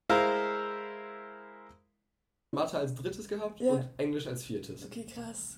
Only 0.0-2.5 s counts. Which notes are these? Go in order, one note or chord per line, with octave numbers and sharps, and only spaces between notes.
G#3 E4 A#4 C5 F5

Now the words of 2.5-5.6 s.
Mathe als drittes gehabt Ja. und Englisch als viertes. Okay, krass.